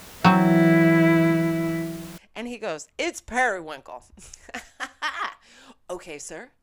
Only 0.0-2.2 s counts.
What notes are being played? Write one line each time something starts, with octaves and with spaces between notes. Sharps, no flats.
E3 F#3 C4 E4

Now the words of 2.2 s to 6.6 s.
And he goes, It's periwinkle. okay, sir.